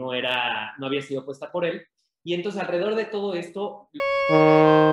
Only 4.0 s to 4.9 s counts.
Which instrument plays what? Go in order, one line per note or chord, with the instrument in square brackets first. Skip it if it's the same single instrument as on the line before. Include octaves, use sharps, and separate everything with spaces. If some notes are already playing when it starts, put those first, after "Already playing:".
Already playing: [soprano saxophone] C#5
[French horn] D#3
[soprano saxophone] C5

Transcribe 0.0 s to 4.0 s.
no, era, no había sido puesta por él, y entonces alrededor de todo esto,